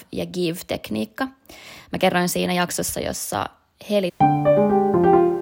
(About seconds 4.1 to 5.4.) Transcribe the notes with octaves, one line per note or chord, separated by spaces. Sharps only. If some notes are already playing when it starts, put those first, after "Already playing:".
D3 G5
D5
G#3
G4
F3 F4
G4
F4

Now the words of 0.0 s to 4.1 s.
ja give tekniikka. Mä kerroin siinä jaksossa, jossa Heli